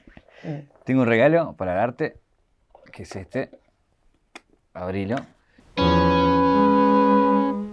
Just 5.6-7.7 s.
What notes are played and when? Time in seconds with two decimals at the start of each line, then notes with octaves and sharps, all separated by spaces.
5.78 E2 F3 C#4 B4
6.53 G#3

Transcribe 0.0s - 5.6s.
Tengo un regalo para darte, que es este. Abrilo.